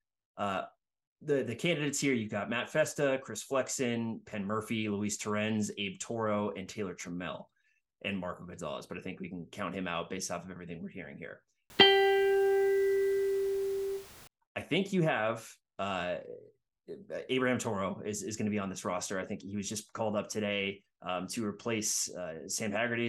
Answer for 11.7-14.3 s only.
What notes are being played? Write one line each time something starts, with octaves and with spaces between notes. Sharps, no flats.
G4 G5